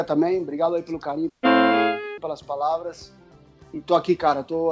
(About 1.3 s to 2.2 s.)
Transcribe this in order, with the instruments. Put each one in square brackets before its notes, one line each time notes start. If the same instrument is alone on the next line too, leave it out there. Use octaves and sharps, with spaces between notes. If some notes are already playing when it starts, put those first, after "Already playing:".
[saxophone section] A2 F5 [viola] C4
[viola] G#4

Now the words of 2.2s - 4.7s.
pelas palavras. E tô aqui, cara, tô